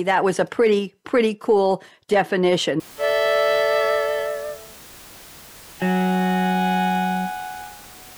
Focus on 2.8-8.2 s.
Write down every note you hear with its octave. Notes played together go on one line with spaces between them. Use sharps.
A4 D5 E5
F#3 F#5 G#5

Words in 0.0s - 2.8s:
That was a pretty, pretty cool definition.